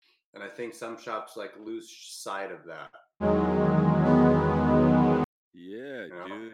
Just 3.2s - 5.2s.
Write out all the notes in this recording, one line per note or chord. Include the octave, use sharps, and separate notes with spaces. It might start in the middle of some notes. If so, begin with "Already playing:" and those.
Already playing: E2 D#3 F#3 G#3
B3